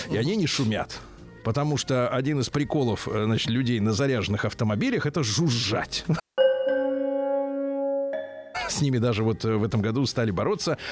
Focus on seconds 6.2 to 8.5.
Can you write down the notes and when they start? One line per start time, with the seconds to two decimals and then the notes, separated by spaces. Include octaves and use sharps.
6.38 C5 C#5
6.68 C#4 C#5
8.13 D#5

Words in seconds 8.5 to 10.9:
С ними даже вот э, в этом году стали бороться.